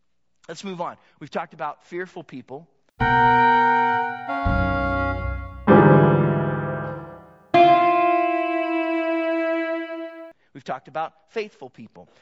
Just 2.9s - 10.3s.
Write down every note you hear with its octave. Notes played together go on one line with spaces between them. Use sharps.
B2 A#4 F#5 G5
C#4 F5
B1 F#2
D2 G#2 E3 F3 G3 G#3
E4 F4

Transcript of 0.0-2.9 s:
Let's move on. We've talked about fearful people.